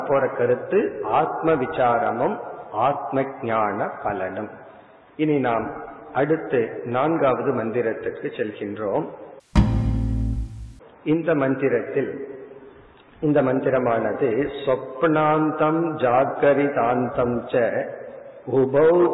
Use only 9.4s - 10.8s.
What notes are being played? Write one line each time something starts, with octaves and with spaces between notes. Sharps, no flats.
A1 C4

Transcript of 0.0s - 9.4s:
போற கருத்து ஆத்ம விசாரமும் ஆத்ம ஞான பலனும். இனி நாம் அடுத்து நான்காவது மந்திரத்திற்கு செல்கின்றோம்.